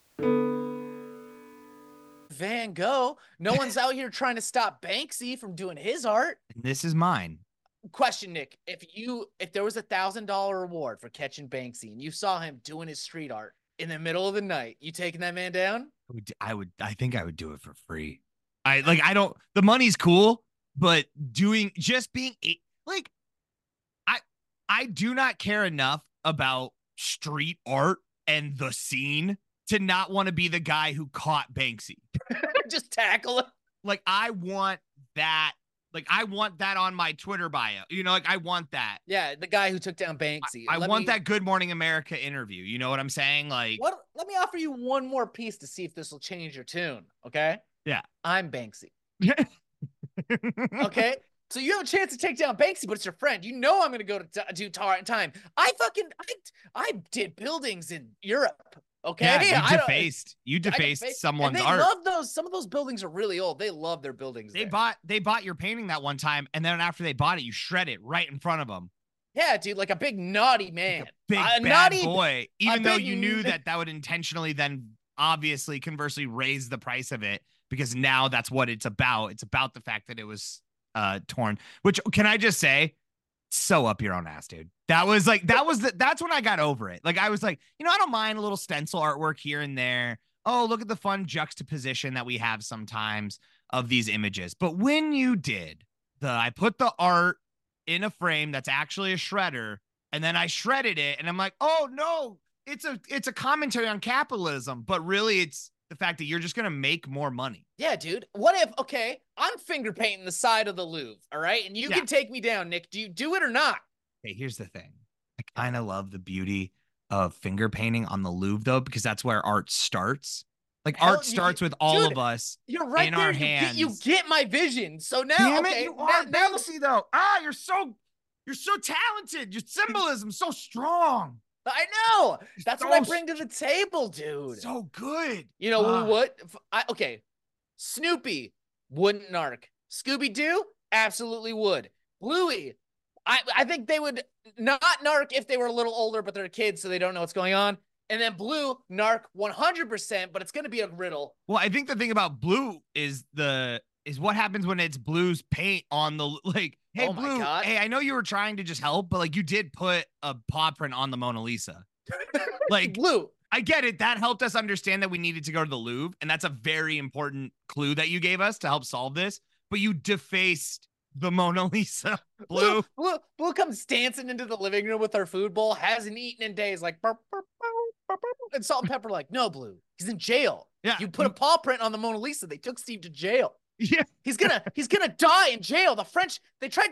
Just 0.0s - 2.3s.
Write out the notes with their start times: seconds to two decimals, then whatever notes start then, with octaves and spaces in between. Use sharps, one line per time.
0.19 D3 B3